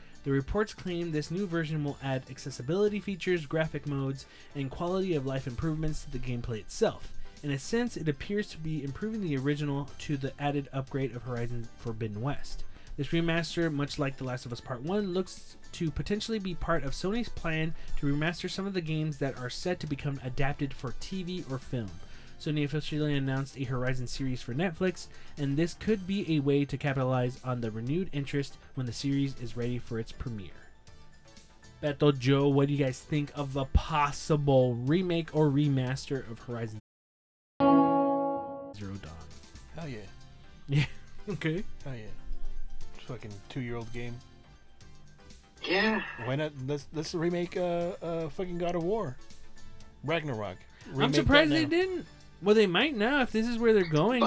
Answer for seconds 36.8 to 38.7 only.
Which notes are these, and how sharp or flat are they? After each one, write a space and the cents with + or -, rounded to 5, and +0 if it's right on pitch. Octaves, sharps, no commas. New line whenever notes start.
E3 +0 C#4 +0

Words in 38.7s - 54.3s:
Zero Dawn? Hell yeah, Yeah. Okay. hell yeah. Fucking two year old game. Yeah. Why not? Let's let's remake uh uh fucking God of War, Ragnarok. I'm surprised that they didn't. Well, they might now if this is where they're going.